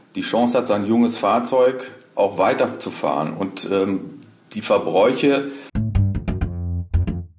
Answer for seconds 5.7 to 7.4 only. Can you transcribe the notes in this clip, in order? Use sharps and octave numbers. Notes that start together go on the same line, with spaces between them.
A2
G2
F2
F#2
F2
F2
F2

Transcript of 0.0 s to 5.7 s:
die Chance hat, sein junges Fahrzeug auch weiterzufahren. Und ähm, die Verbräuche